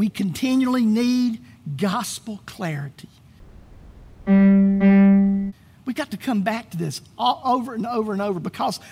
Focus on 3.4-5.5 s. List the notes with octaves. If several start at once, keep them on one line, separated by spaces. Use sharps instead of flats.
G3
G3